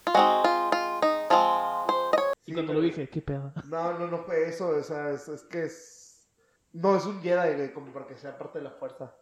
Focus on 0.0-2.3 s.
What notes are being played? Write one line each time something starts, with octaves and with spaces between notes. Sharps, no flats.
F4
G#3 C4 D#4 F#4
F4
F4
D#4
F3 G#3 C4 F4
C5
D#5
C#5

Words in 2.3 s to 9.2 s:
cuando lo dije, ¿qué pedo? No, no, no fue eso, o sea, es, es que es. No es un Jedi, como para que sea parte de la fuerza.